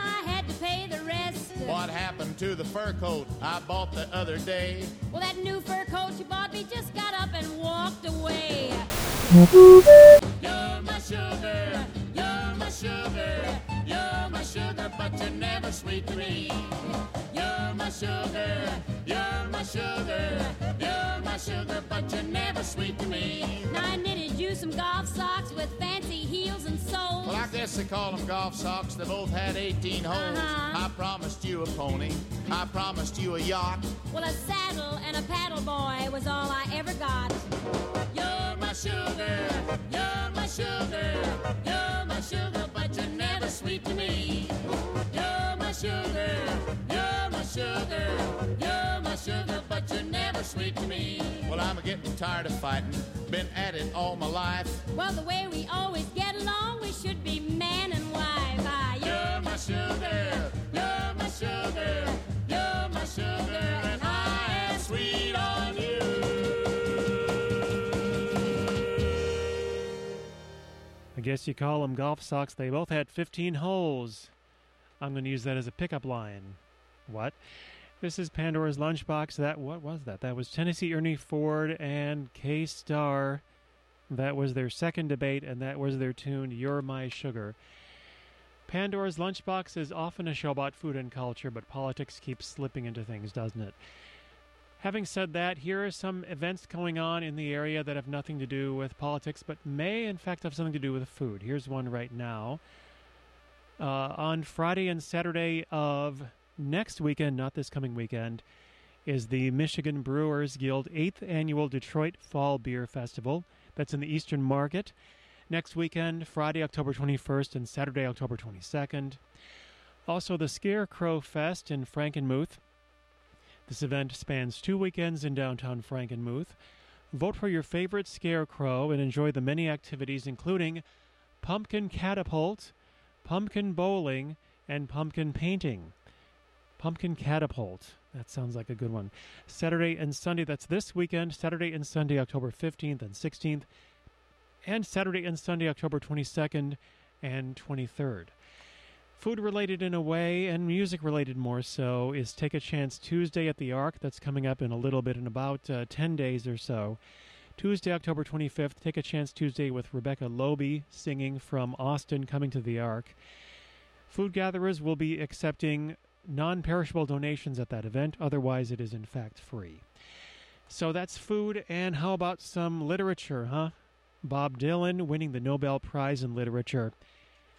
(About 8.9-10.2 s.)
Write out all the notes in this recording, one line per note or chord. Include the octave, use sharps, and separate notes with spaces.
F3
F#4
D5